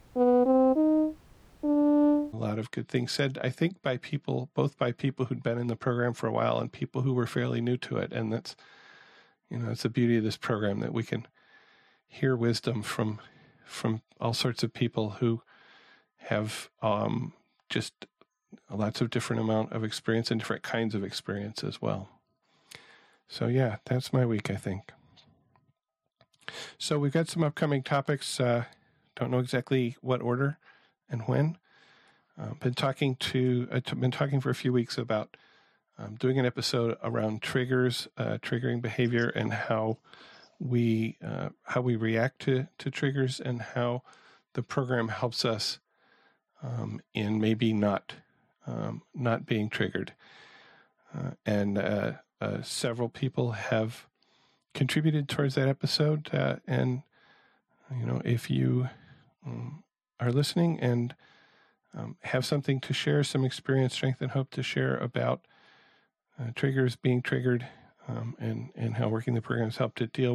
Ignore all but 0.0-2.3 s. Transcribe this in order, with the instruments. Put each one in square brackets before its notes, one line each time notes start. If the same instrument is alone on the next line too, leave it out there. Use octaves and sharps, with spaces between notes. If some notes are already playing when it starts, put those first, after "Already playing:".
[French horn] B3
C4
D#4
D4